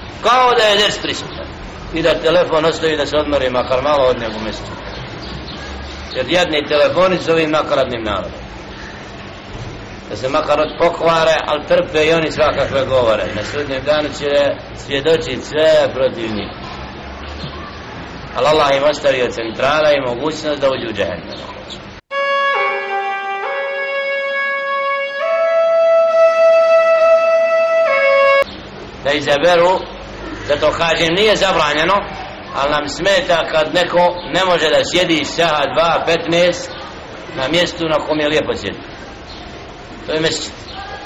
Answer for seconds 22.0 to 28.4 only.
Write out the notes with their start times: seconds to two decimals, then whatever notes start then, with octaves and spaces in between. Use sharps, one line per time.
22.12 C#5
22.56 G4
23.45 C#5
25.21 E5
26.09 E5
26.98 E5
27.87 C#5